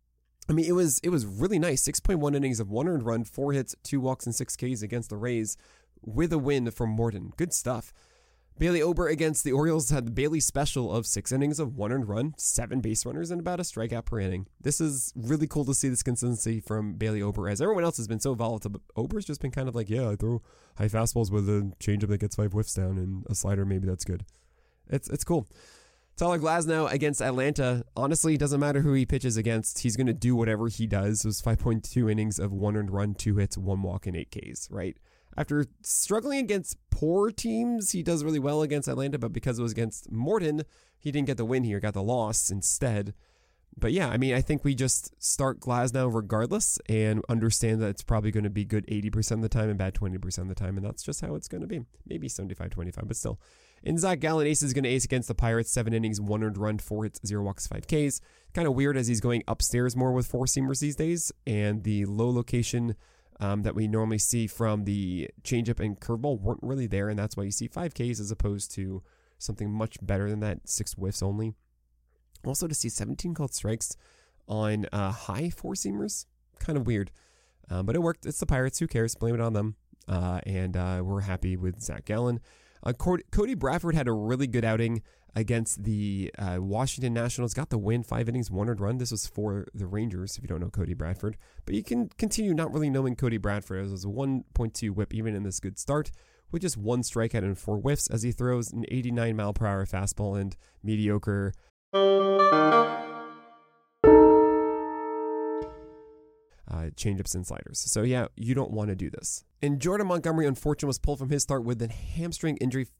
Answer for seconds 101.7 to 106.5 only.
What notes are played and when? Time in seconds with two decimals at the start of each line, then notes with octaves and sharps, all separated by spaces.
101.94 G3
102.19 G3
102.39 D5
102.52 D#3
102.71 A#3
104.04 D#4 A4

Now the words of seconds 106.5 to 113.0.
uh, changeups and sliders. So yeah, you don't want to do this. And Jordan Montgomery, unfortunately, was pulled from his start with a hamstring injury.